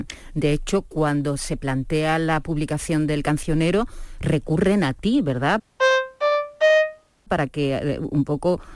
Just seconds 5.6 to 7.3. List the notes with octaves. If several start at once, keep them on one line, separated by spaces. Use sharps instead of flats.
C5
D5
D#5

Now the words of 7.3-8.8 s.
Para que eh, un poco